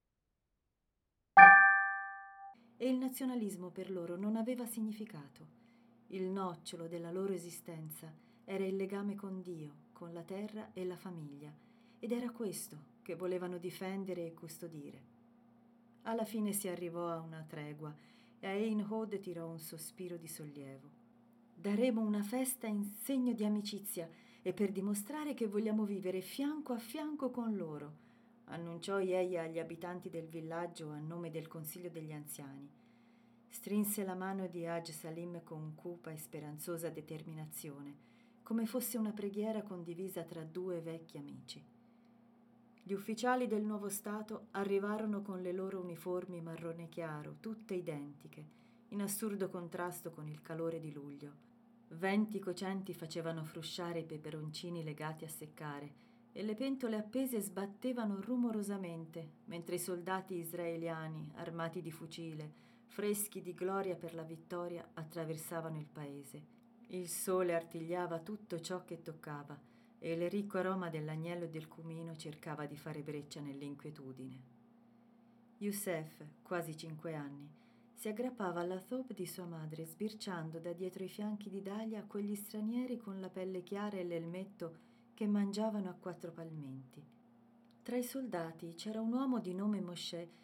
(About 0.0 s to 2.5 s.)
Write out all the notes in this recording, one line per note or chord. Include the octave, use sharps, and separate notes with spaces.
G5 D6 G6 A6 D7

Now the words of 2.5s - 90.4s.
e il nazionalismo per loro non aveva significato. Il nocciolo della loro esistenza era il legame con Dio, con la terra e la famiglia, ed era questo che volevano difendere e custodire. Alla fine si arrivò a una tregua e Ein Hod tirò un sospiro di sollievo. Daremo una festa in segno di amicizia e per dimostrare che vogliamo vivere fianco a fianco con loro, annunciò Yeia agli abitanti del villaggio a nome del Consiglio degli anziani. Strinse la mano di Haj Salim con cupa e speranzosa determinazione, come fosse una preghiera condivisa tra due vecchi amici. Gli ufficiali del nuovo Stato arrivarono con le loro uniformi marrone chiaro, tutte identiche, in assurdo contrasto con il calore di luglio. Venti cocenti facevano frusciare i peperoncini legati a seccare e le pentole appese sbattevano rumorosamente mentre i soldati israeliani, armati di fucile, freschi di gloria per la vittoria, attraversavano il paese. Il sole artigliava tutto ciò che toccava e il ricco aroma dell'agnello e del cumino cercava di fare breccia nell'inquietudine. Youssef, quasi cinque anni, si aggrappava alla thope di sua madre, sbirciando da dietro i fianchi di Dalia quegli stranieri con la pelle chiara e l'elmetto che mangiavano a quattro palmenti. Tra i soldati c'era un uomo di nome Mosè